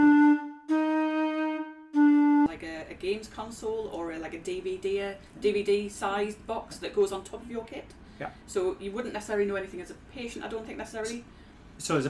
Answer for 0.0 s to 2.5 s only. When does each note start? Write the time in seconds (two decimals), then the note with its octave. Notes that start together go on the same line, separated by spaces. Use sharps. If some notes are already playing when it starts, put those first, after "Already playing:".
Already playing: D4
0.69 D#4
1.94 D4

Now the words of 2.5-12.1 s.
like a, a games console or a, like a DVD a DVD sized box that goes on top of your kit. Yeah. So you wouldn't necessarily know anything as a patient. I don't think necessarily so as a